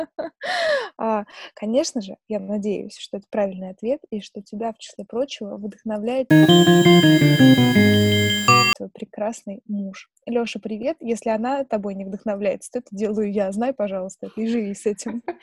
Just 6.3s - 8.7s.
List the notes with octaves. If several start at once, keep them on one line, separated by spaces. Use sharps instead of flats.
D#3 D#4 G#6
G4
F3 F4 G7
F3 F4 G#6
F3 F4 C7
D#3 D#4 G#6
D3 D4 C7
C3 C4 G#6
B2 B3 G7
G#2 G#3 C7
G7
G7
G7
B2 B3 D6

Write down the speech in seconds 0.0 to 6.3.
а, конечно же, я надеюсь, что это правильный ответ, и что тебя, в числе прочего, вдохновляет